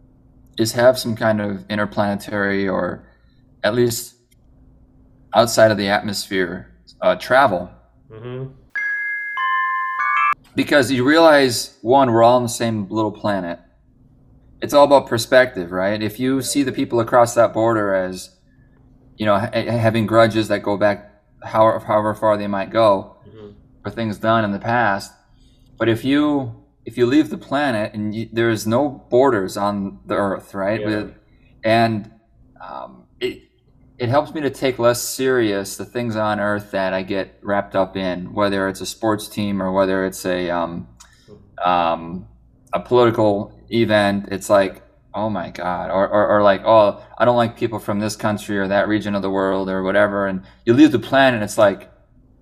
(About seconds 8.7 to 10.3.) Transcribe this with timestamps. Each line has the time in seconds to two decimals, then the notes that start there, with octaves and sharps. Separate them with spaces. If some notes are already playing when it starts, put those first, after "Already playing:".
8.75 G#6 C7
9.37 C6 A6
9.99 C#6 D6 F#6 G#6 C#7
10.16 C#6 E6 C7 D7 E7 G7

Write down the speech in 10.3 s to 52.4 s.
because you realize one we're all on the same little planet it's all about perspective right? If you see the people across that border as you know ha- having grudges that go back however, however far they might go hmm for things done in the past but if you if you leave the planet and you, there's no borders on the earth right? Yeah. With- and um, it it helps me to take less serious the things on earth that i get wrapped up in whether it's a sports team or whether it's a um, um, a political event it's like oh my god or, or, or like oh i don't like people from this country or that region of the world or whatever and you leave the planet it's like